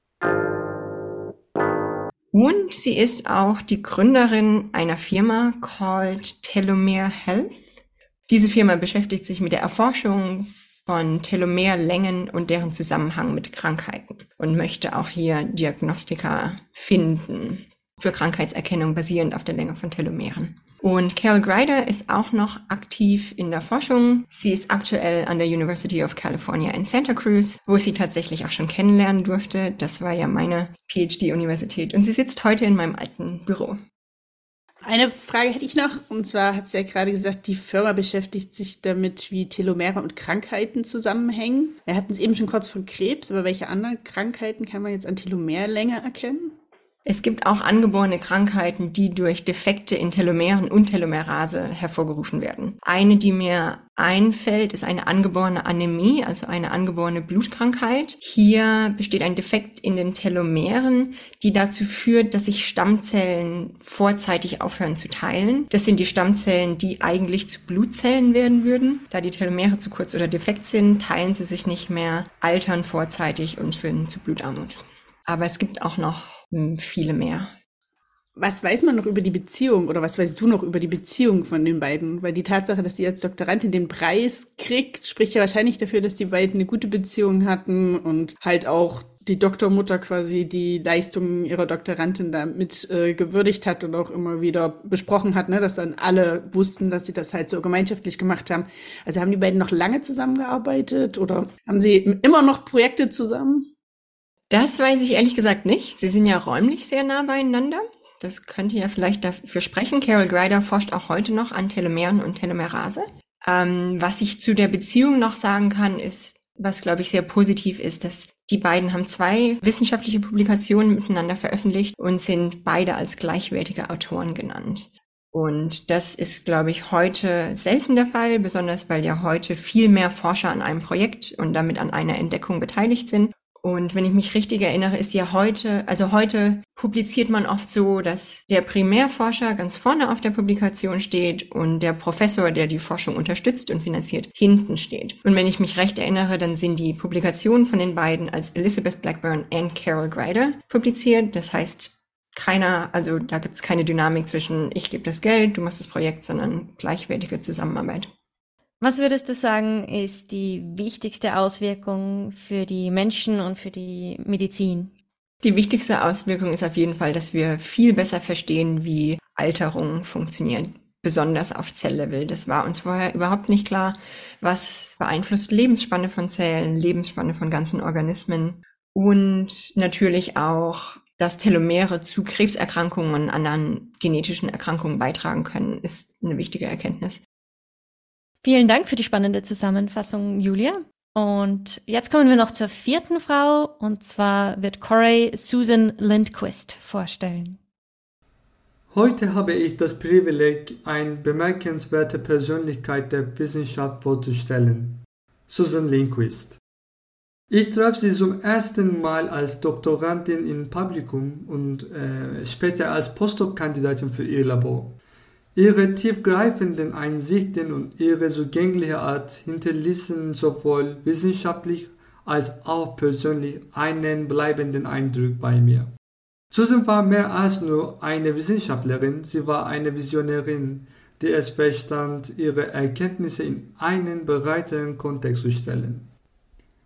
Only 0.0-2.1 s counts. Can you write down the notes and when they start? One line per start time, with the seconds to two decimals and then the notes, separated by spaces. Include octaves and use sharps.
0.22 G#1 G2 F3 C4 F4
1.56 G#1 G2 D#3 B3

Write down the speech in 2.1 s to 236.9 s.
Und sie ist auch die Gründerin einer Firma called Telomere Health. Diese Firma beschäftigt sich mit der Erforschung von Telomerlängen und deren Zusammenhang mit Krankheiten und möchte auch hier Diagnostika finden für Krankheitserkennung basierend auf der Länge von Telomeren. Und Carol Greider ist auch noch aktiv in der Forschung. Sie ist aktuell an der University of California in Santa Cruz, wo ich sie tatsächlich auch schon kennenlernen durfte. Das war ja meine PhD-Universität. Und sie sitzt heute in meinem alten Büro. Eine Frage hätte ich noch, und zwar hat sie ja gerade gesagt, die Firma beschäftigt sich damit, wie Telomere und Krankheiten zusammenhängen. Wir hatten es eben schon kurz von Krebs, aber welche anderen Krankheiten kann man jetzt an Telomerlänge erkennen? Es gibt auch angeborene Krankheiten, die durch Defekte in Telomeren und Telomerase hervorgerufen werden. Eine, die mir einfällt, ist eine angeborene Anämie, also eine angeborene Blutkrankheit. Hier besteht ein Defekt in den Telomeren, die dazu führt, dass sich Stammzellen vorzeitig aufhören zu teilen. Das sind die Stammzellen, die eigentlich zu Blutzellen werden würden. Da die Telomere zu kurz oder defekt sind, teilen sie sich nicht mehr, altern vorzeitig und führen zu Blutarmut. Aber es gibt auch noch viele mehr. Was weiß man noch über die Beziehung oder was weißt du noch über die Beziehung von den beiden? Weil die Tatsache, dass sie als Doktorandin den Preis kriegt, spricht ja wahrscheinlich dafür, dass die beiden eine gute Beziehung hatten und halt auch die Doktormutter quasi die Leistungen ihrer Doktorandin damit äh, gewürdigt hat und auch immer wieder besprochen hat, ne, dass dann alle wussten, dass sie das halt so gemeinschaftlich gemacht haben. Also haben die beiden noch lange zusammengearbeitet oder haben sie immer noch Projekte zusammen? Das weiß ich ehrlich gesagt nicht. Sie sind ja räumlich sehr nah beieinander. Das könnte ja vielleicht dafür sprechen. Carol Greider forscht auch heute noch an Telomeren und Telomerase. Ähm, was ich zu der Beziehung noch sagen kann, ist, was glaube ich sehr positiv ist, dass die beiden haben zwei wissenschaftliche Publikationen miteinander veröffentlicht und sind beide als gleichwertige Autoren genannt. Und das ist, glaube ich, heute selten der Fall, besonders weil ja heute viel mehr Forscher an einem Projekt und damit an einer Entdeckung beteiligt sind. Und wenn ich mich richtig erinnere, ist ja heute, also heute publiziert man oft so, dass der Primärforscher ganz vorne auf der Publikation steht und der Professor, der die Forschung unterstützt und finanziert, hinten steht. Und wenn ich mich recht erinnere, dann sind die Publikationen von den beiden als Elizabeth Blackburn und Carol Greider publiziert. Das heißt, keiner, also da gibt es keine Dynamik zwischen ich gebe das Geld, du machst das Projekt, sondern gleichwertige Zusammenarbeit. Was würdest du sagen, ist die wichtigste Auswirkung für die Menschen und für die Medizin? Die wichtigste Auswirkung ist auf jeden Fall, dass wir viel besser verstehen, wie Alterung funktioniert, besonders auf Zelllevel. Das war uns vorher überhaupt nicht klar. Was beeinflusst Lebensspanne von Zellen, Lebensspanne von ganzen Organismen und natürlich auch, dass Telomere zu Krebserkrankungen und anderen genetischen Erkrankungen beitragen können, ist eine wichtige Erkenntnis. Vielen Dank für die spannende Zusammenfassung, Julia. Und jetzt kommen wir noch zur vierten Frau, und zwar wird Corey Susan Lindquist vorstellen. Heute habe ich das Privileg, eine bemerkenswerte Persönlichkeit der Wissenschaft vorzustellen, Susan Lindquist. Ich traf sie zum ersten Mal als Doktorandin im Publikum und äh, später als Postdoc-Kandidatin für ihr Labor. Ihre tiefgreifenden Einsichten und ihre zugängliche Art hinterließen sowohl wissenschaftlich als auch persönlich einen bleibenden Eindruck bei mir. Susan war mehr als nur eine Wissenschaftlerin, sie war eine Visionärin, die es verstand, ihre Erkenntnisse in einen breiteren Kontext zu stellen.